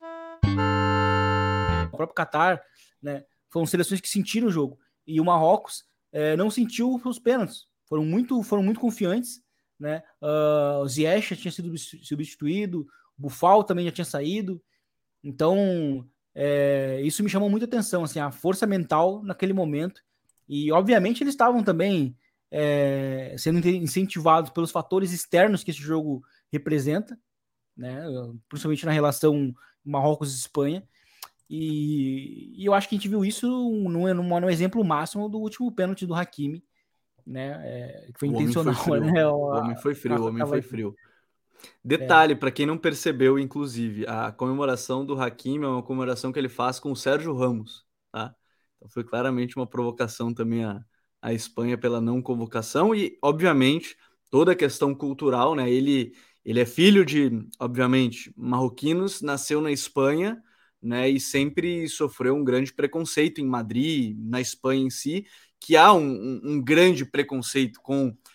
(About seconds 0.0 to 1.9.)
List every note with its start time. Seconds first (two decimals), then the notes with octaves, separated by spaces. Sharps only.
0.01 E4
0.43 G2 D4 C#6 G6
0.57 A4 C5 F6
1.68 E2 G2